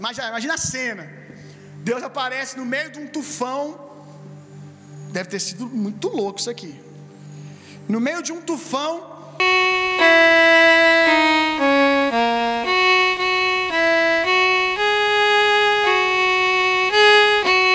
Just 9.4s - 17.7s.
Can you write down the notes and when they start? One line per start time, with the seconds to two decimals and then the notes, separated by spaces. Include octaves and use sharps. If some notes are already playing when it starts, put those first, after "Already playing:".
Already playing: F#4
9.99 E4
11.05 D#4
11.59 C#4
12.12 A#3
12.65 F#4
13.18 F#4
13.71 E4
14.25 F#4
14.78 G#4
15.84 F#4
16.91 G#4
17.44 F#4